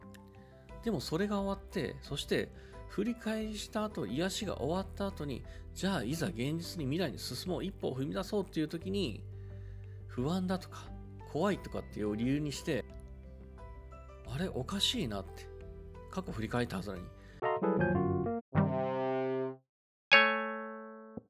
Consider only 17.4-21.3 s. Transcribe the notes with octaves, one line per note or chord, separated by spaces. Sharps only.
F#4 A4 D#5 F5 A#5 C6
F#3 G3 E4 G#4 A4 B4
G1 D#2 F3 F#3 G#5 G6
G1 F#2 F4 F#4
A#3
G2 C3 D#3 G3
A3 C#5 G#5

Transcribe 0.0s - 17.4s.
でもそれが終わってそして振り返りした後癒しが終わった後にじゃあいざ現実に未来に進もう一歩を踏み出そうっていう時に不安だとか怖いとかっていう理由にしてあれおかしいなって過去振り返ったはずなのに